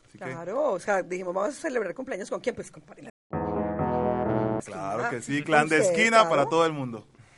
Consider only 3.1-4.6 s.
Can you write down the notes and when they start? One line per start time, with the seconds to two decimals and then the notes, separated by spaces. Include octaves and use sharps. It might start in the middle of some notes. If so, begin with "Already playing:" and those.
3.32 E2 G#2
3.56 G#3
3.79 E2 B2
4.02 G#3
4.25 B1 A2